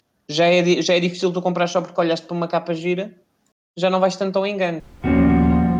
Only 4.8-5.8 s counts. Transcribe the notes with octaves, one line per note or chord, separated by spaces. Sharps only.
D#1 F3 G3 A#3 B3 C#4 F#4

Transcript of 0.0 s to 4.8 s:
já é, já é difícil tu comprar só porque olhaste para uma capa gira, já não vais tanto ao engano.